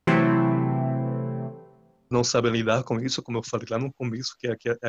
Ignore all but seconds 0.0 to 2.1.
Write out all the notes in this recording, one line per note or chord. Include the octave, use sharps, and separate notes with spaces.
C3 E3 F#3 A3 C4 E4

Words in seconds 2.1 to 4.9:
não sabem lidar com isso, como eu falei lá no começo, que é é